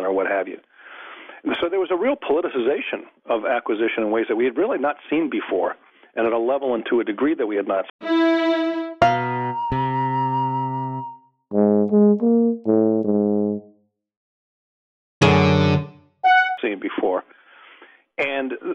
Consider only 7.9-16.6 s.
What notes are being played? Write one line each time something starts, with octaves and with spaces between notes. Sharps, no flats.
E4
B2 F5 A#5
C3
G#2
G#3
A#3
A2
G#2
F#2 D3 G#4
F#5